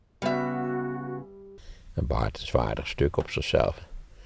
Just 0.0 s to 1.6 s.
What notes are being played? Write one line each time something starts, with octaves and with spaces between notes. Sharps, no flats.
C#3 G3 B3 F#4 E5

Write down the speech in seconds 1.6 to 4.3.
Een baardenswaardig stuk op zichzelf.